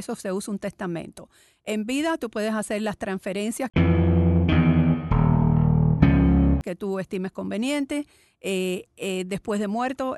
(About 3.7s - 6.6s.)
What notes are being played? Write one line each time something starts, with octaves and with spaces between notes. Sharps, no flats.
F2 E3
E2 D#3
D#1
C#2 F3 C#4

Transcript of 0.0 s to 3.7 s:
eso se usa un testamento. En vida tú puedes hacer las transferencias